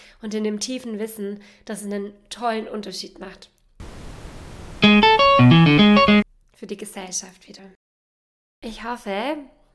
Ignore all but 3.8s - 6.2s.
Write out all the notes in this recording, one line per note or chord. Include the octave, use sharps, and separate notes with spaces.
G#3
A4
C#5
B2
E3
D3
G#3
C#5
G#3